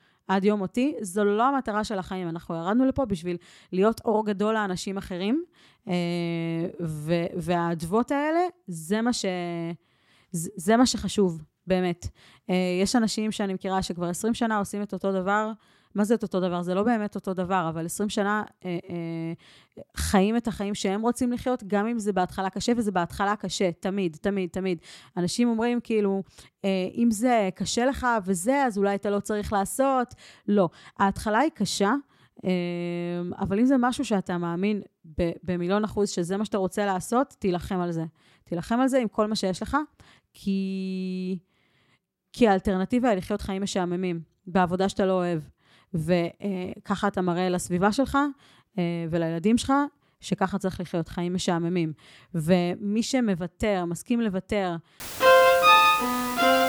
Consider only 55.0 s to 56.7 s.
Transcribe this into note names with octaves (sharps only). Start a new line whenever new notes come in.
C5 F5
A5 D#6
B3
C4 F5